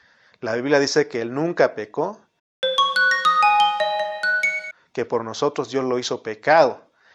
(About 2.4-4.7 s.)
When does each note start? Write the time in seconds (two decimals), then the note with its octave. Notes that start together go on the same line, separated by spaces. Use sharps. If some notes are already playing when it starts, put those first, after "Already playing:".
2.63 C5
2.78 C#6
2.96 F#6
3.11 A#6
3.25 D#6
3.43 G#5
3.60 G7
3.80 D#5
4.00 D#5
4.23 F#6
4.43 C#7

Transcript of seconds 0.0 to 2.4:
La Biblia dice que Él nunca pecó,